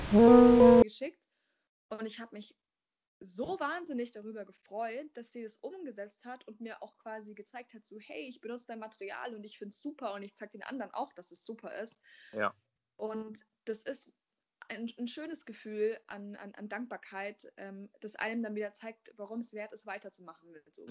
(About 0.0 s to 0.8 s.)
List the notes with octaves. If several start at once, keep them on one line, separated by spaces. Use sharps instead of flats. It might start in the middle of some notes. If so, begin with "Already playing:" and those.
G#3
A#3
B3 A#4
A#3 B4